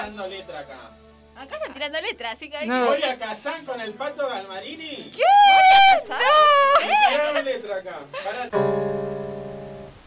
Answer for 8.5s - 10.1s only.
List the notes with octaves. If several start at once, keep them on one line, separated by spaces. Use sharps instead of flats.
C#3 G3 G#3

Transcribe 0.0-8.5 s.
tirando letra acá. Acá están tirando letras, así que hay No. Moria Kazán con el pato Galmarini. ¿Qué? que ¡No! Tiraron letra acá. Pará,